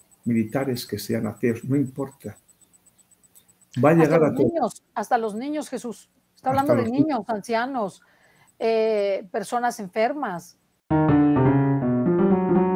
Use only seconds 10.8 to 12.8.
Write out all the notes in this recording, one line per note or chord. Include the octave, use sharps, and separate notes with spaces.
D#3
D3
C3
C#3
B2
F3
G3
F#3
F3
F#3